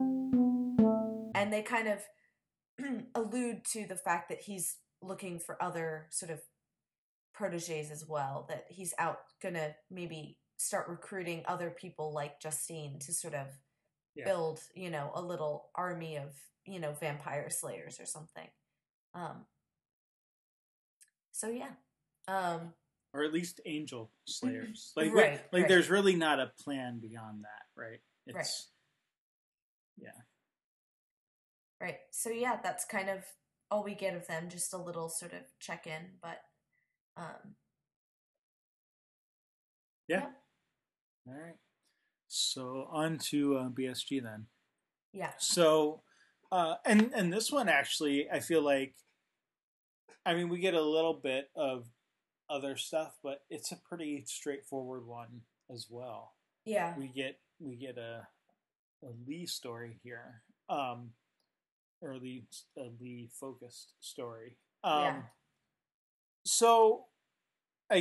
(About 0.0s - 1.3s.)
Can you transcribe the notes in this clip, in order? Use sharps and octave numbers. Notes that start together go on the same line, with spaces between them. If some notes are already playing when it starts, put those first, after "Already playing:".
Already playing: C4
B3
A3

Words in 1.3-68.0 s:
and they kind of allude to the fact that he's looking for other sort of proteges as well that he's out gonna maybe start recruiting other people like justine to sort of Yeah. build you know a little army of you know vampire slayers or something um so yeah um or at least angel slayers. Like Right, like right. there's really not a plan beyond that, right? It's yeah. right so yeah that's kind of all we get of them just a little sort of check in but um Yeah. All right. So on to uh, BSG then. yeah So, uh, and and this one actually, I feel like, I mean, we get a little bit of other stuff, but it's a pretty straightforward one as well. yeah We get we get a a Lee story here, um, or at least a Lee focused story. Um, Yeah. So, I